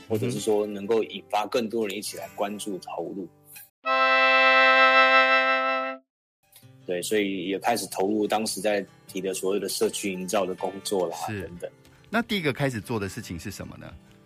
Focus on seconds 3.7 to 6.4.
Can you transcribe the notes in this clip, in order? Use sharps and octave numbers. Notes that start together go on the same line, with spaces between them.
C4 E5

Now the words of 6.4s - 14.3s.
对，所以也开始投入当时在提的所有的社区营造的工作啦，等等。那第一个开始做的事情是什么呢？